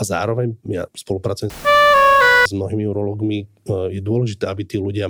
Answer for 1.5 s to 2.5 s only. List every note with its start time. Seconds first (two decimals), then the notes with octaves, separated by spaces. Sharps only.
1.66 D5
1.94 C#5
2.21 B4